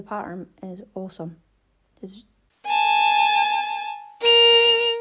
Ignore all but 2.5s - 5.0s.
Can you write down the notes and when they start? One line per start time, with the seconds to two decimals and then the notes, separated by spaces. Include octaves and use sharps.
2.67 G#5 A5
4.22 A#4 F7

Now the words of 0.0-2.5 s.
pattern is awesome. It